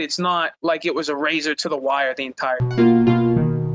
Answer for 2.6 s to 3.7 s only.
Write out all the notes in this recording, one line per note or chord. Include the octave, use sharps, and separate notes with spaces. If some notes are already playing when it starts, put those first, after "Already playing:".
Already playing: B2
F#5
A#3 F4 F5
B2 F4 F5
D#3